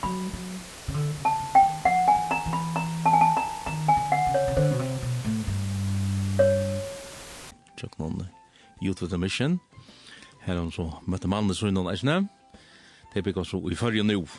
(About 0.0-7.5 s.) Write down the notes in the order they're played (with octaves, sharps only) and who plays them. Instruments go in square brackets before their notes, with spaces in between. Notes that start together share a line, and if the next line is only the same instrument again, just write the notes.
[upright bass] F#3 [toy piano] B5
[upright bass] F#3
C#3
D3
C#3
[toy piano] A5
[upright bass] C#3
[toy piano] G5
[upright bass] D#3
[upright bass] F3 [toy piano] F#5
[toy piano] G#5
[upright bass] E3
[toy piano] A#5
[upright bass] E3
[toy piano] B5
A#5
A5
G#5
A5
A#5
[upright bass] D#3 [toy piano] A#5
[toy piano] G#5
[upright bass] D3
[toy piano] F#5
[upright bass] C#3
[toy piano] C#5
[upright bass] C#3
[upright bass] D3 [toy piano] C5
[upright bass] B2
C3
B2
A2
G2
[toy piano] C#5